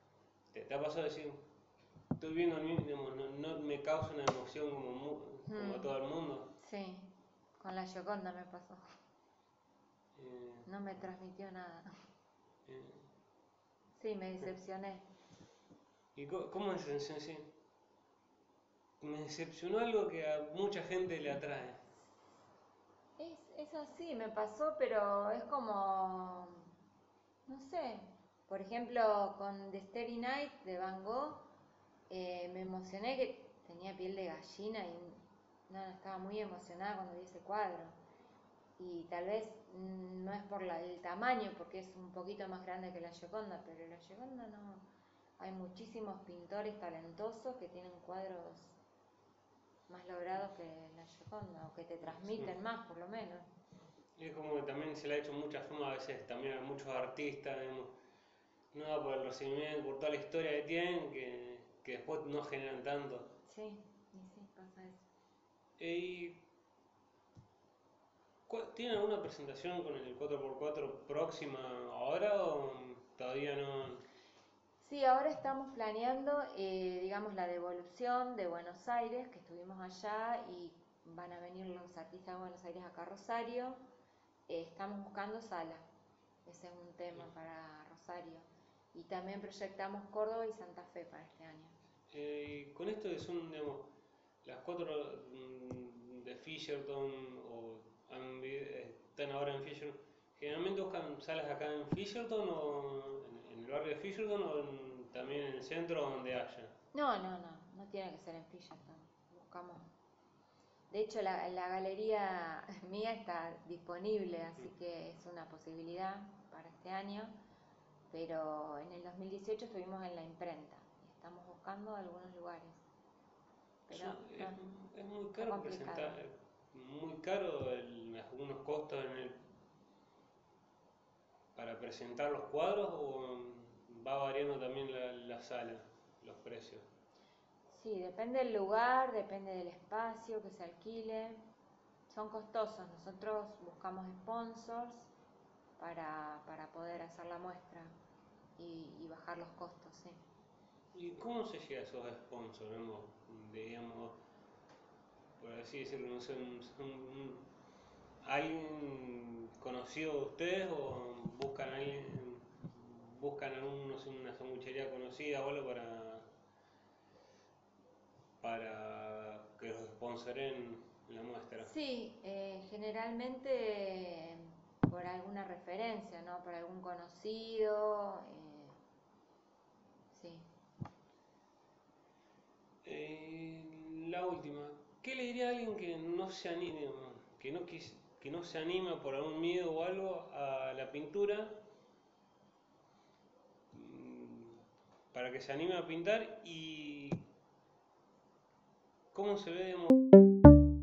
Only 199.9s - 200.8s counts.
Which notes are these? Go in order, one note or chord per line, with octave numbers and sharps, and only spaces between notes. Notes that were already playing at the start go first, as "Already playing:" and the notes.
Already playing: C4
G3
D2 D4